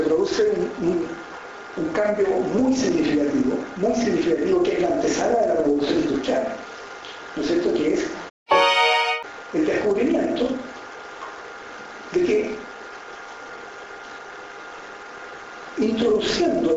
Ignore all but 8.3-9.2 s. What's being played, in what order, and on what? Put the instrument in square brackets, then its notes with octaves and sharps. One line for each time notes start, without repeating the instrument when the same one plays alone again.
[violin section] A#4 D#5 F#5 [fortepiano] C#5 A5 C#6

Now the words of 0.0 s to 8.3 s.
produce un, cambio muy significativo, muy significativo, que es la antesala de la revolución industrial, ¿no es cierto?, que es